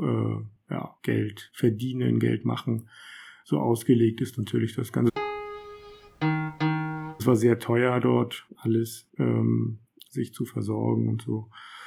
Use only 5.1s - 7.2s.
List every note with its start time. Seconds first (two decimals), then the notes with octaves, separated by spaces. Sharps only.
5.16 G#4
6.21 D#3
6.60 D#3